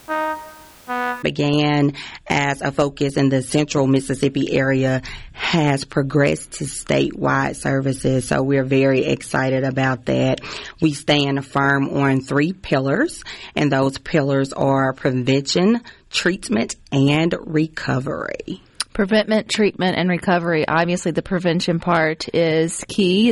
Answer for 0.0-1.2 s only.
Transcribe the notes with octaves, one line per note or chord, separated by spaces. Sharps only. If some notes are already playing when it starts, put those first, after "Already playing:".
D#4
B3